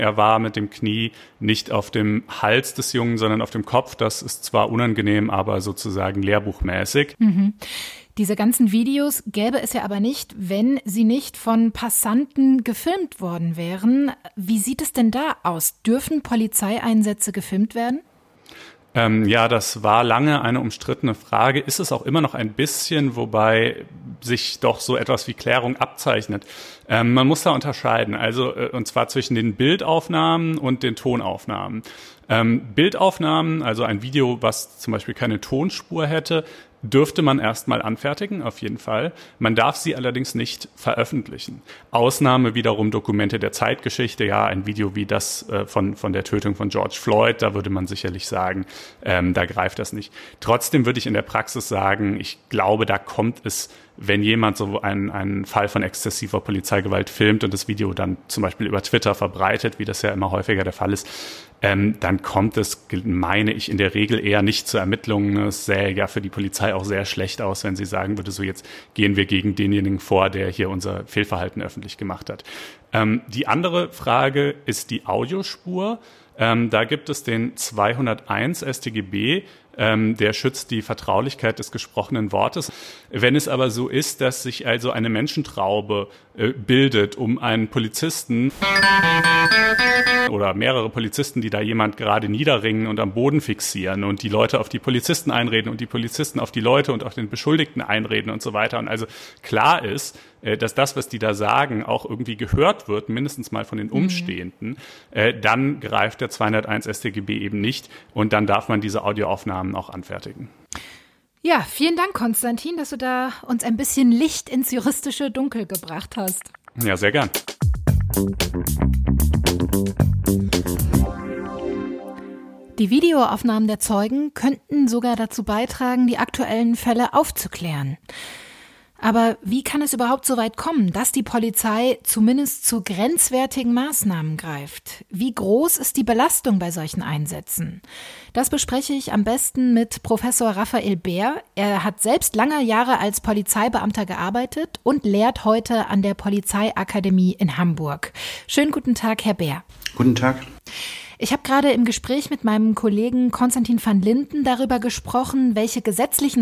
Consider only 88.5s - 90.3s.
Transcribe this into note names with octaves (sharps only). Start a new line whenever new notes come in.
G3
A6
G3 G6
E3
E3 G6
G6
A3 A6
B3 A6
B6
A6
B3 A6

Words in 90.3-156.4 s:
oder mehrere Polizisten, die da jemand gerade niederringen und am Boden fixieren und die Leute auf die Polizisten einreden und die Polizisten auf die Leute und auf den Beschuldigten einreden und so weiter und also klar ist, äh, dass das, was die da sagen, auch irgendwie gehört wird, mindestens mal von den mhm. Umstehenden, mhm. dann greift der 201 StGB eben nicht und dann darf man diese Audioaufnahmen auch anfertigen. Ja, vielen Dank, Konstantin, dass du da uns ein bisschen Licht ins juristische Dunkel gebracht hast. Ja, sehr gern. Die Videoaufnahmen der Zeugen könnten sogar dazu beitragen, die aktuellen Fälle aufzuklären. Aber wie kann es überhaupt so weit kommen, dass die Polizei zumindest zu grenzwertigen Maßnahmen greift? Wie groß ist die Belastung bei solchen Einsätzen? Das bespreche ich am besten mit Professor Raphael Bär. Er hat selbst lange Jahre als Polizeibeamter gearbeitet und lehrt heute an der Polizeiakademie in Hamburg. Schönen guten Tag, Herr Bär. Guten Tag. Ich habe gerade im Gespräch mit meinem Kollegen Konstantin van Linden darüber gesprochen, welche gesetzlichen